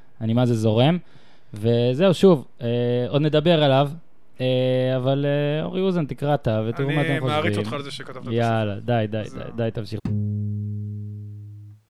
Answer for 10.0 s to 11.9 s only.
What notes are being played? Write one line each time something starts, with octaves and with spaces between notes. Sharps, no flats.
G#2 G#3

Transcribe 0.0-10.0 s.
אני מה זה זורם. וזהו, שוב, אה, עוד נדבר עליו, אה, אבל אה, אורי אוזן, תקרא אתה ותראו מה אתם אני חושבים. מעריץ אותך על זה שכתבת את הספר. יאללה, די, די, די, די, תמשיך.